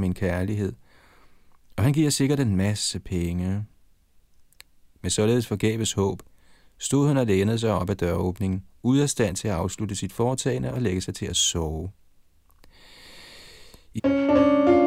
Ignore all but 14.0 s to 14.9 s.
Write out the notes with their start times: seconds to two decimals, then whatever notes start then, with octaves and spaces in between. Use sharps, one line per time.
14.04 C#4
14.29 D4
14.35 C#4
14.67 F4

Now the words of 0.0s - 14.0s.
min kærlighed. Og han giver sikkert en masse penge. Med således forgæves håb, stod han og lænede sig op ad døråbningen, ude af stand til at afslutte sit foretagende og lægge sig til at sove. I